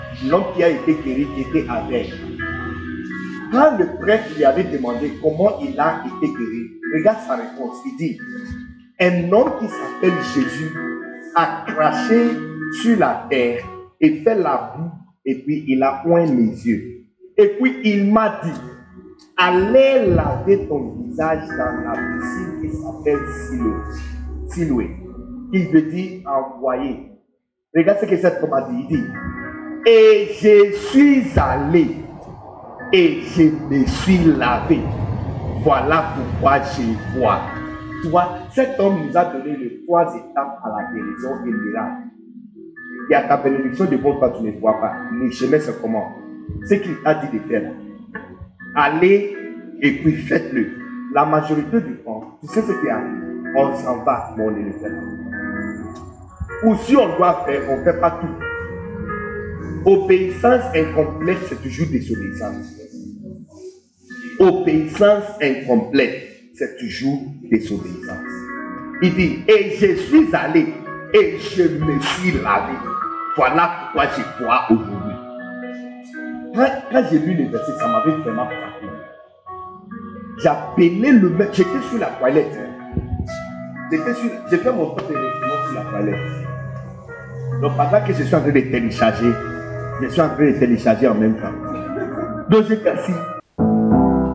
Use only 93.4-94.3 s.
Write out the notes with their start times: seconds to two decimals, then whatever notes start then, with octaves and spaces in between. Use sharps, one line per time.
93.58 A1 A2 E3 A3
93.91 C2 C3 E3 G3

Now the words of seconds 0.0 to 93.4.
l'homme qui a été guéri, qui était aveugle. Quand le prêtre lui avait demandé comment il a été guéri, regarde sa réponse. Il dit, un homme qui s'appelle Jésus a craché sur la terre et fait la boue et puis il a oint mes yeux. Et puis il m'a dit, allez laver ton visage dans la piscine qui s'appelle Siloé. Siloé. Il veut dire envoyer. Regarde ce que cette femme a dit, et je suis allé et je me suis lavé. Voilà pourquoi je vois. Tu vois, cet homme nous a donné les trois étapes à la guérison et le miracle. Il y a ta bénédiction devant toi, tu ne vois pas. Le chemin, c'est comment? Ce qu'il t'a dit de faire. Allez et puis faites-le. La majorité du temps, tu sais ce qui arrive On s'en va, mais on ne le. Ou si on doit faire, on ne fait pas tout. Obéissance incomplète, c'est toujours désobéissance. Obéissance incomplète, c'est toujours désobéissance. Il dit, et je suis allé et je me suis lavé. Voilà pourquoi je vois aujourd'hui. Quand, j'ai lu les versets, ça m'avait vraiment frappé. Appelé le maître. J'étais sur la toilette. Hein. J'ai fait mon temps de sur la toilette. Donc pendant que je suis en train de télécharger, je suis en train de télécharger en même temps. Donc j'étais assis,